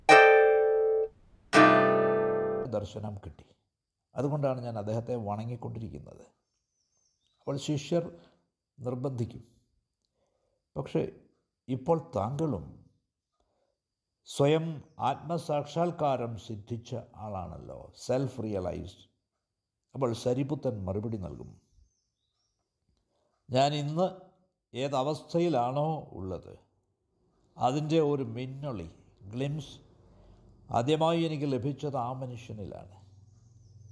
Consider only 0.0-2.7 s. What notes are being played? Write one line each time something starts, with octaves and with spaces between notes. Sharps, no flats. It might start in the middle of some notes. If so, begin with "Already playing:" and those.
A4 A#4 C5 D5 D#5 G5
G2 C3 G3 A3 D#4 F4